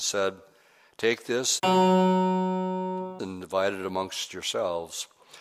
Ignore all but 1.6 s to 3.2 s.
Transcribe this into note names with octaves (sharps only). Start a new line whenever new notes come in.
F#3